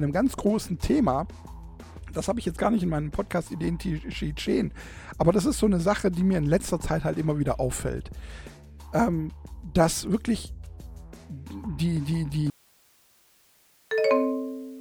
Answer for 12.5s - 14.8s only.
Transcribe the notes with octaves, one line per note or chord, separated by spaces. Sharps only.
A4
D#5
C#5
C4